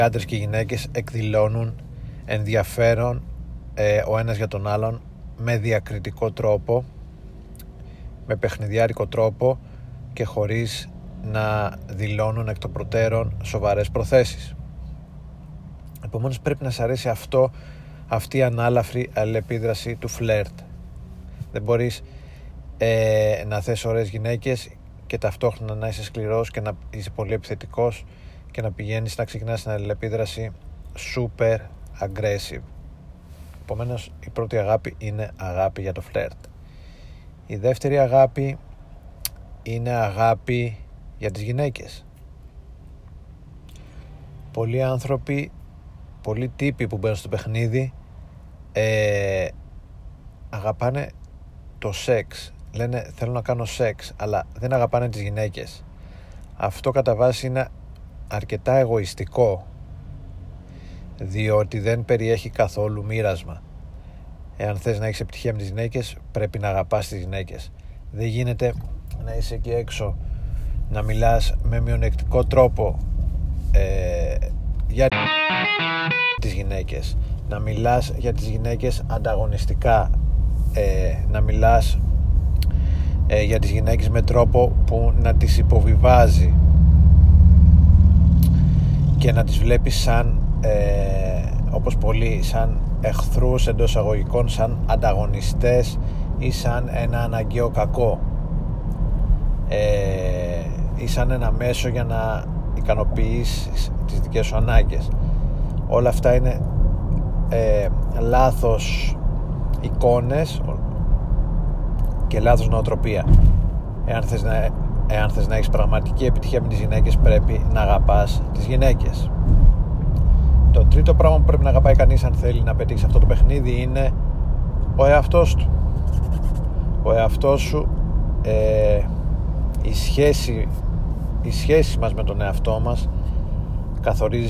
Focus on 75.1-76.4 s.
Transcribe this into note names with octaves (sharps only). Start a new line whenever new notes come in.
G#2 D3
D#4
F#3 D#4
G#4
E3
B4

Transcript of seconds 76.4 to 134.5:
τις γυναίκες να μιλάς για τις γυναίκες ανταγωνιστικά ε, να μιλάς ε, για τις γυναίκες με τρόπο που να τις υποβιβάζει και να τις βλέπεις σαν όπως πολλοί σαν εχθρούς εντός αγωγικών σαν ανταγωνιστές ή σαν ένα αναγκαίο κακό. Ε, ή σαν ένα μέσο για να ικανοποιήσεις τις δικές σου ανάγκες. Όλα αυτά είναι ε, λάθος εικόνες και λάθος νοοτροπία. Εάν θες να, εάν θες να έχεις πραγματική επιτυχία με τις γυναίκες πρέπει να αγαπάς τις γυναίκες το τρίτο πράγμα που πρέπει να αγαπάει κανείς αν θέλει να πετύχει αυτό το παιχνίδι είναι ο εαυτός του. Ο εαυτός σου, ε, η, σχέση, η σχέση μας με τον εαυτό μας καθορίζει